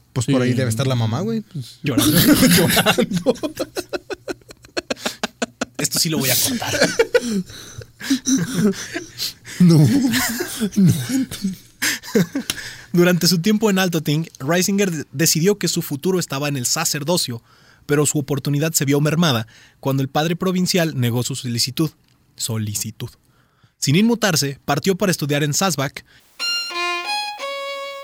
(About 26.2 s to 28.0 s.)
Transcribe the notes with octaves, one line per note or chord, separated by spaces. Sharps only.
F6
F4
G#5
C#5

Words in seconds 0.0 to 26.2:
Pues por ahí debe estar la mamá, güey. Pues, Llorando. Esto sí lo voy a contar. no. Durante su tiempo en Altoting, Reisinger de- decidió que su futuro estaba en el sacerdocio, pero su oportunidad se vio mermada cuando el padre provincial negó su solicitud. Solicitud. Sin inmutarse, partió para estudiar en Salzbach